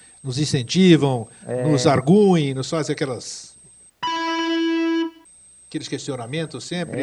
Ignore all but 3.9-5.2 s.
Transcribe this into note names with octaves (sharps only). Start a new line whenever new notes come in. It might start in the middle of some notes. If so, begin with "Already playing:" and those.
E4 B5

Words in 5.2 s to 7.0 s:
aqueles questionamentos sempre.